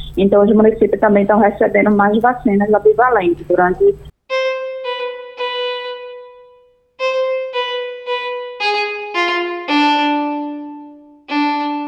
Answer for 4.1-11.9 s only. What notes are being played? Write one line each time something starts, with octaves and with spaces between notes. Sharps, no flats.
C5
B4
B4
C5
B4
B4
G#4
F4
D4
D4